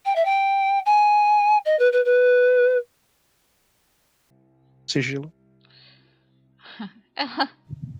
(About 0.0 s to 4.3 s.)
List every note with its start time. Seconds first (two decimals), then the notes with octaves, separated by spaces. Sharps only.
0.05 G5
0.15 E5
0.25 G5
0.86 G#5
1.65 D#5
1.79 B4
1.92 B4
2.05 B4